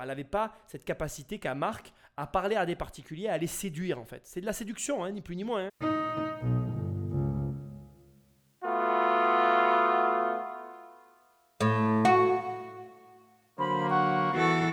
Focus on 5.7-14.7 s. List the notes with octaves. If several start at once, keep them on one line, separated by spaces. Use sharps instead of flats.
D#4
B1
G1
C#2
A3 B3 F4 F#4
A2
F#4
D3 F#3 A#3 C5 B5
F#5 C#6
E2 E3 F#4 A4